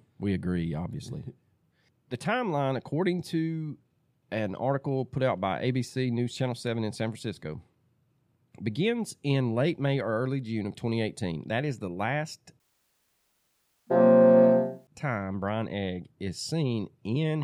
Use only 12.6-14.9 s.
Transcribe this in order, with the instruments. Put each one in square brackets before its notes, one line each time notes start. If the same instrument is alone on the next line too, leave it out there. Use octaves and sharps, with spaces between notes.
[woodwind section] C3 F3 F#3 A#3